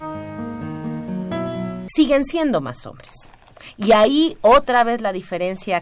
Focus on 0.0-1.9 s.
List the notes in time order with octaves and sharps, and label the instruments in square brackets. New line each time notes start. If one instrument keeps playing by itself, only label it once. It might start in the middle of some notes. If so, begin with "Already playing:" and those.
Already playing: [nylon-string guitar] D#3 [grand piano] D#4
[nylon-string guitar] G#2
A#3
D#3
A#3
F#3
[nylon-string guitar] B2 [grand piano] E4
[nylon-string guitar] F#3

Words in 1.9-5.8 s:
siguen siendo más hombres. Y ahí otra vez la diferencia